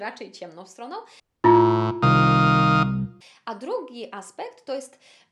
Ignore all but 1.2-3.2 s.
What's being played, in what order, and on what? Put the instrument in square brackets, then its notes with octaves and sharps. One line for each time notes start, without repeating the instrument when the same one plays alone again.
[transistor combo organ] A2 [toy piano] E4 F4
[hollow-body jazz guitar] C2 [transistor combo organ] D#3 F5 D#6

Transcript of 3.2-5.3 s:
A drugi aspekt to jest